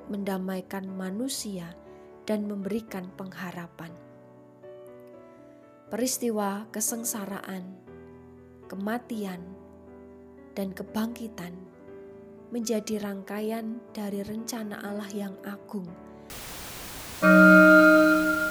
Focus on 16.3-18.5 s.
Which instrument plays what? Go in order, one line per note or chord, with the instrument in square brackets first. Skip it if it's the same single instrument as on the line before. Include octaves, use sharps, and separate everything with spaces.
[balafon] F#3 [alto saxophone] D#4 [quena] F6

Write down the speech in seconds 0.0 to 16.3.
mendamaikan manusia dan memberikan pengharapan. Peristiwa kesengsaraan, kematian, dan kebangkitan menjadi rangkaian dari rencana Allah yang agung